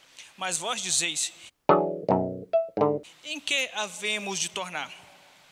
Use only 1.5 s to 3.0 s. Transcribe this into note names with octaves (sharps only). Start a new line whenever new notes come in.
E3 F#3 D4 G#4
B1 F#2
E5
G#2 D3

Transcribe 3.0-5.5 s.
em que havemos de tornar?